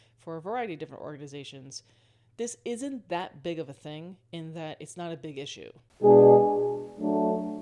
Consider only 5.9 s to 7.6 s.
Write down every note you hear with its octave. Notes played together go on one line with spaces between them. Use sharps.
B2 G#3 D4 G#4
F#3 A3 D4 A4